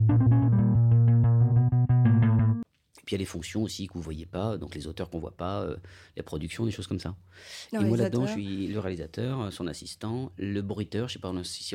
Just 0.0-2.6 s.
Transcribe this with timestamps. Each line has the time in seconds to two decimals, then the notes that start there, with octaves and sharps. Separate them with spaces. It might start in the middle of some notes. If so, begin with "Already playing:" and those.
Already playing: A2
0.09 A#2 D4
0.20 C4
0.26 A#2
0.31 C#4
0.42 A#2
0.52 G3
0.58 A#2
0.75 A#2
0.91 A#2
1.07 A#2
1.23 A#2
1.41 B2
1.56 B2
1.72 B2
1.89 B2
2.05 A2 A#3
2.22 A2
2.38 A2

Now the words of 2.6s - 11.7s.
Puis il y a les fonctions aussi que vous voyez pas, donc les auteurs qu'on voit pas, euh, la production, des choses comme ça. Et moi là-dedans, je suis le réalisateur, son assistant, le bruiteur, je sais pas si